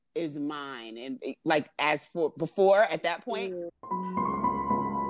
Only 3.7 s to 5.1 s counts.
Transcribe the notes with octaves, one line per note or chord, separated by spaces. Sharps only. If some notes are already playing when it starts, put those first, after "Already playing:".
C6
F#3 B5
C#2 C6
C#6
C6
C#2 B5
C#2 B5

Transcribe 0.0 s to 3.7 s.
is mine. And like as for before at that point, Mm.